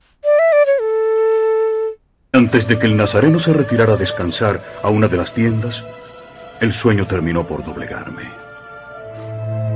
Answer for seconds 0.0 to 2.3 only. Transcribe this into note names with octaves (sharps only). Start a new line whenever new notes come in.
D5
E5
D5
C#5
A4